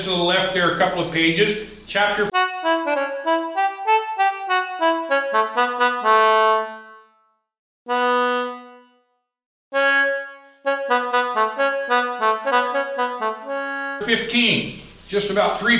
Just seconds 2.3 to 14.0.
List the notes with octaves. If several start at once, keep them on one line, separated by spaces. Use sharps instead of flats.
F#4
E4
D4
C#4
E4
G4
A4
G4
F#4
E4
C#4
A3
B3
B3
A3
B3
C#4
C#4
B3
B3
A3
C#4
B3
A3
C#4
B3
C#4
B3
A3
C#4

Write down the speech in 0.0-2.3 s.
to the left there, a couple of pages. Chapter